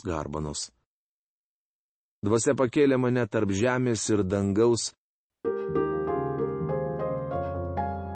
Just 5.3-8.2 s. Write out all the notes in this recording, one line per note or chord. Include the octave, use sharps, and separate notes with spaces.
G#3 G4 A#4
D#2
D#4 G4
F3
F4 G#4
C#3
G#3 G4 A#4
D#2
G#4 C5
F3
C5 D#5
C#3
F2 C#5 F5
F2
G3 F5 G#5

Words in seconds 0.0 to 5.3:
garbanos. Dvasia pakėlė mane tarp žemės ir dangaus